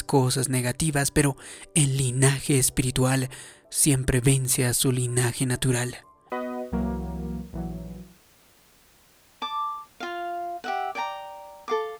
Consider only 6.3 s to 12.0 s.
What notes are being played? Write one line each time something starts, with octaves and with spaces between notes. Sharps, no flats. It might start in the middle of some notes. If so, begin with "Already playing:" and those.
B3 F#4 B4 D#5
C2 E3 F#3 A#3
A#1 E3 F#3
A5 D6
F4 F5
G4 E5 F#5
D5 G5 G#5 A#5
A4 F5 D6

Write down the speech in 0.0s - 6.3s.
cosas negativas, pero el linaje espiritual siempre vence a su linaje natural,